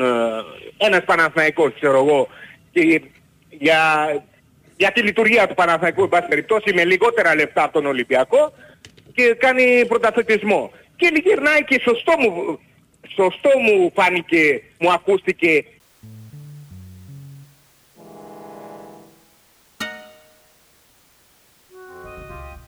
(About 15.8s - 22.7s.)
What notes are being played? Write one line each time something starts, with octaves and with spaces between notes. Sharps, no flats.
A2
D3
F#2
C#3
A#2 D3 E3 G3 G#3
A#4 D#5 F#5
F#4
F2 C4
D2 G#2 D#5
A#2 C#3
C#2 A#2 F4 G4
G#2 B2